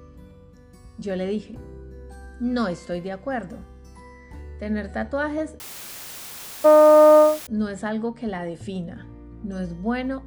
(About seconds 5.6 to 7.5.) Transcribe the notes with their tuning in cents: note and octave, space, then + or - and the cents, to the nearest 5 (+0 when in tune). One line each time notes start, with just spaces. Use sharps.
D#4 -35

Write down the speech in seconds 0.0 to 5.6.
Yo le dije, no estoy de acuerdo. Tener tatuajes